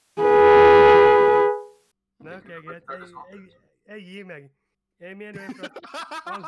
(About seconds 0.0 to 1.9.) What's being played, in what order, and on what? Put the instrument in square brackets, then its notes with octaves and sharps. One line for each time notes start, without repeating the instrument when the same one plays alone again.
[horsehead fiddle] G#4 B4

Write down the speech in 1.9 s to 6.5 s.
Nei, OK, greit. Jeg, jeg, jeg gir meg. Jeg mener at,